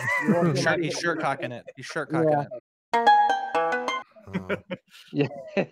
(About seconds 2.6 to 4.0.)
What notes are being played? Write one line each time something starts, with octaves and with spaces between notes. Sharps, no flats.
A#3
G#5
G5
E3
B3
C6